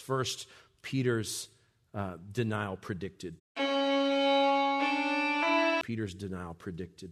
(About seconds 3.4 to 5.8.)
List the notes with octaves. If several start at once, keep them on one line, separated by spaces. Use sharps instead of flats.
C#4
D4
E4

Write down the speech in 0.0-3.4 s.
First, Peter's uh, denial predicted.